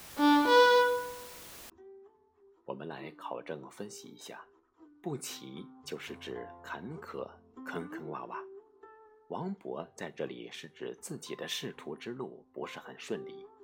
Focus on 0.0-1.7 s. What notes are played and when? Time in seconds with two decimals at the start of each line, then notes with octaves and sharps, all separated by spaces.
0.18 D4
0.48 B4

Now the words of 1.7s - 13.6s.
我们来考证分析一下，“不齐”就是指坎坷、坑坑洼洼。王勃在这里是指自己的仕途之路不是很顺利。